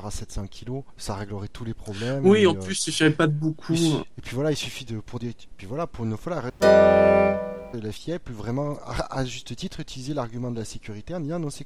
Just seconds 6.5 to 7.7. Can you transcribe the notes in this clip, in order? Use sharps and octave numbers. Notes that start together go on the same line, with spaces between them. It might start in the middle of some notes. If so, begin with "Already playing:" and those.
F2 G3 B4 D5 D#5